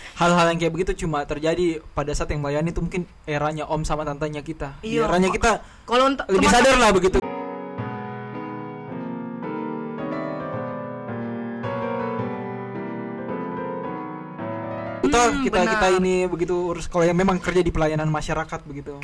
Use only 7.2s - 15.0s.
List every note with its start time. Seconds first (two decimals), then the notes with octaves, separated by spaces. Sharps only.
7.22 C#3 F#3 B3 G#4 A#4
7.78 B2 G#3 B3
8.33 D#3 G#3 B3
8.87 C3 F3 A#3
9.43 D#3 G3 A#3 A4 B4
9.98 C3 D#3 G3 B3 C#5 D#5
10.11 D5 E5
10.40 C5 D5
10.53 B2 G#3 B3 C5 D5
11.08 A#2 G3 A#3
11.63 B2 F#3 A#3 B4 C#5
11.82 A#4 C5
12.00 A4 B4
12.19 B2 G3 B3
12.73 C3 E3 G3 A#3
13.18 C5
13.28 C3 F3 G#3 B3 A4 B4
13.52 B4
13.57 A#4 C5
13.83 D#3 F#3 B3 B4 C#5
14.38 A2 F#3 B3
14.63 D5
14.71 D#5
14.78 E5
14.86 F5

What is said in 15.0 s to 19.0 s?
Hmm, toh kita benar. kita ini begitu urus kalau yang memang kerja di pelayanan masyarakat begitu.